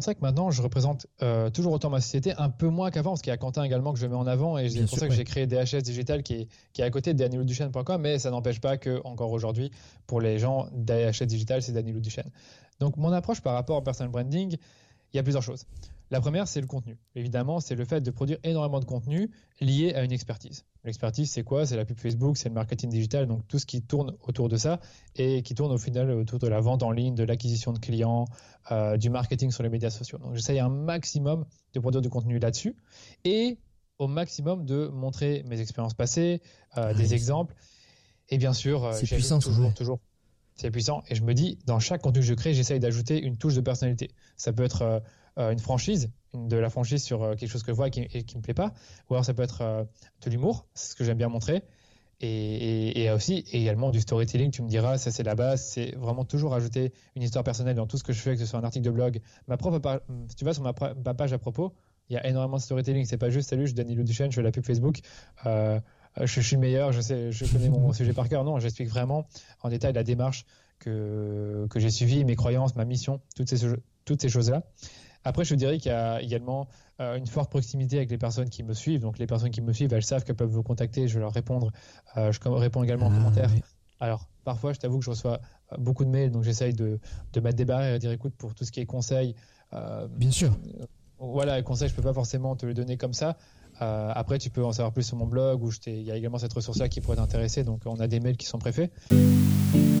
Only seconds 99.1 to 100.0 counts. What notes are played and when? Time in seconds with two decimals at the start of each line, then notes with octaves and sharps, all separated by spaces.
99.11 G2 D3 G3 B3
99.73 D3 F3 A3 D4